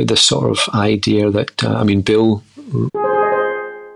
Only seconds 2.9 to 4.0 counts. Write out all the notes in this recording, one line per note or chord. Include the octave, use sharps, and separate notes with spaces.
G#4
C5
G#4
D#5
C5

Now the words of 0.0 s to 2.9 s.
this sort of idea that, uh, I mean, Bill,